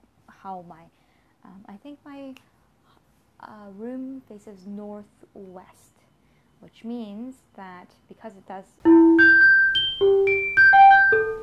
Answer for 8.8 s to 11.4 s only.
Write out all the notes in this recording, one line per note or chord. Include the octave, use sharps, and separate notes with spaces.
E4
G6
G6
G7
G4
D7
G6
G5
G6
A4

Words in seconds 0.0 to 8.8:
how my, um, I think my uh, room faces northwest, which means that because it does,